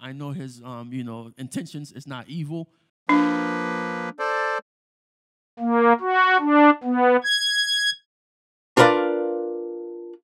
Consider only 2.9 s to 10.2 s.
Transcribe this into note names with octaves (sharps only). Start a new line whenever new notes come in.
F3 A#3 D4 B4
A4 C5 D5
A#3
F#4
D4
B3
G#6
D4 F4 A#4 B4 D5 F5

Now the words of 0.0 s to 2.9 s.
I know his, um, you know, intentions. It's not evil,